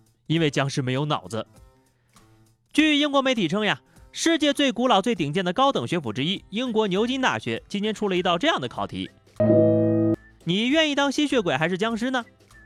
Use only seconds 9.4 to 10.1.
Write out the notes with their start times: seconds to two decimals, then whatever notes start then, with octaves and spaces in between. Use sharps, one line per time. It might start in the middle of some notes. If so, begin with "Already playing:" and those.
Already playing: A2 D#5
9.49 E3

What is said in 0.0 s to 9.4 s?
因为僵尸没有脑子。据英国媒体称呀，世界最古老、最顶尖的高等学府之一——英国牛津大学，今年出了一道这样的考题：